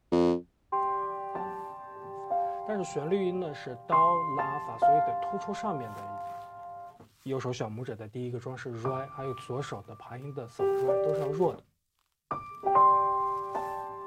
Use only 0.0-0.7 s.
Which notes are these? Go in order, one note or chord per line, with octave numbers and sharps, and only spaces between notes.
F2